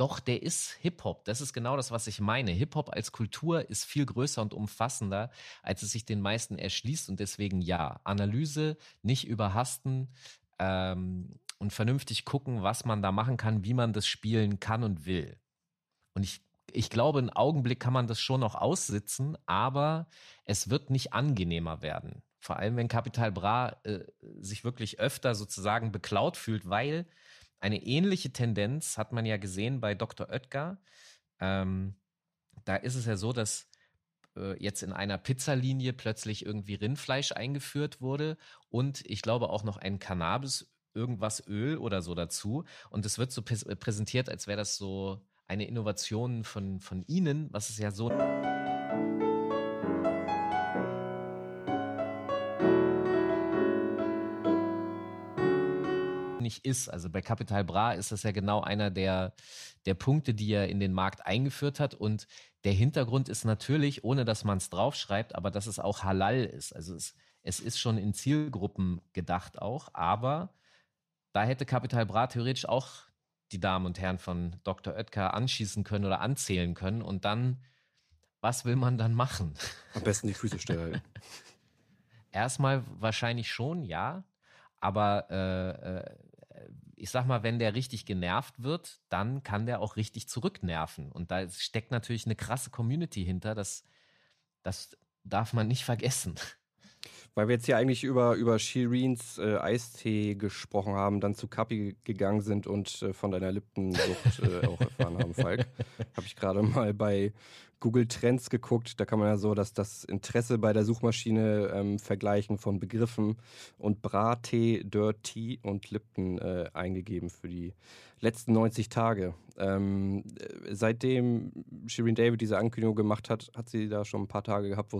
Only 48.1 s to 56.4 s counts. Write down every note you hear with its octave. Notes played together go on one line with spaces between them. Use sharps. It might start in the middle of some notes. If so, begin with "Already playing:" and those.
Already playing: C#3 G#3 B3 D5
E5
F#5
F#5
A2 E3 A3 D4 E5
A4
C#5
F#2 E3 G#3 C#4
E5
G#5
F#5
B2 F#3 B3
G#2 G#3 C#4 F#5
E5
C#5
E2 B2 F#3 A3 E4 F#4
F#4
E4
E4
A2 G#3 C#4 E4 F#4
E4
G#2 F#3 B3 E4
D2 C#3 F#3 F#4
F#4